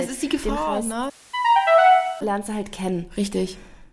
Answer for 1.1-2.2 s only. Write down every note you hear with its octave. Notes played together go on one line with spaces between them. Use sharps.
B5
A#5
G5
E5
F#5